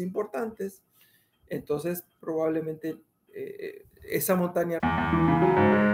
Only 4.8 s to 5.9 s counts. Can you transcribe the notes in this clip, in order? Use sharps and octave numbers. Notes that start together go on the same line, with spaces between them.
E2
E2
E3
C#3
F#3
G#2
G#3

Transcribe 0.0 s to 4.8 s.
importantes, entonces probablemente eh, esa montaña